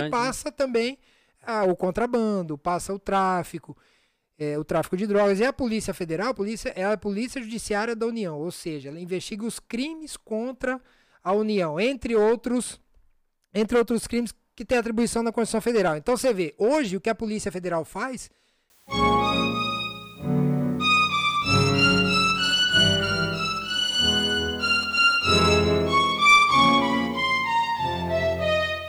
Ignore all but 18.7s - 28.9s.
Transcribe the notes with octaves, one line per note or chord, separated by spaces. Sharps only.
C2 A#2 F3 G#3 C#4 C#6
D#6
D#6
F2 D3 F#3 B3
D#6
D6
G#1 F#2 C#3 F#3 E6
F6
E6
F#6
G#1 G2 E3 G3 F#6
F6
E6
F#6
E2 B2 G#3 B3
F6
F6
F2 C3 E3 G#3 E6
C#6
D6
E2 C#3 F3 A#3 C#4 C#6
B5
C6
A#5
F2 C3 F3 A5
E5
D#5